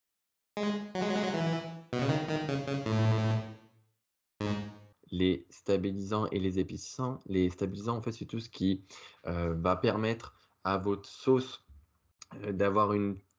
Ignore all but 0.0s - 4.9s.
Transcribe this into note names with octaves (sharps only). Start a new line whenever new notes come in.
G#3
F#3
G#3
F#3
G#3
F#3
E3
B2
C#3
D#3
D#3
C#3
C#3
A2
G#2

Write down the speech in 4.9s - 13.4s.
les stabilisants et les épaississants. Les stabilisants, en fait, c'est tout ce qui va permettre à votre sauce euh, d'avoir une